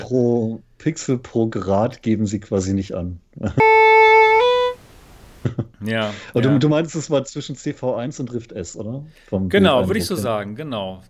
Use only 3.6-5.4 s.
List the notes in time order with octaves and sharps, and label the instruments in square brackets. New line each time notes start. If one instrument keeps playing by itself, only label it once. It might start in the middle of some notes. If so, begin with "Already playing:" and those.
Already playing: [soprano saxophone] A4
B4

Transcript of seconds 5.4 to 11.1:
ja. Aber ja. Du, du meinst, es war zwischen CV1 und Rift S, oder? Vom genau, würde ich so sagen, genau.